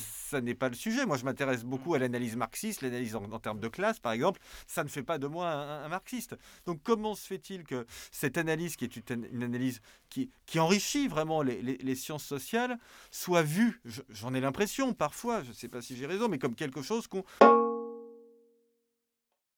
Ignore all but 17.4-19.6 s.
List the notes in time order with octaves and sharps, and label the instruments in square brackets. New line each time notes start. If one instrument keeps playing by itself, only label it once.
[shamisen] A#3 C#4